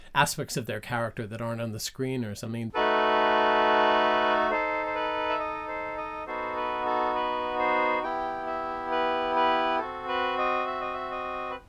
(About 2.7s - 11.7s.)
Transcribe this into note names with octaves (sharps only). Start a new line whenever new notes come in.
A3 D#4 F#4 A4 B4
D#4 A4 C5
C5
B4
E5
D#5
C5
D#5
B3 D#4 F#4 A4 C5
B4
A4
B4
C5
B3 E4 G4 G5
E5
B4
B4
C4 F#4 A4
B4
D#5
E5
D#5
E5
D#5
B4